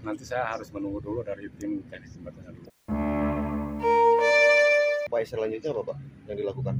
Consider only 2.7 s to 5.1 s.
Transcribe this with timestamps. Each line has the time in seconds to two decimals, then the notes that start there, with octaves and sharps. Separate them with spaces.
2.90 D2
3.80 A#4
4.22 D5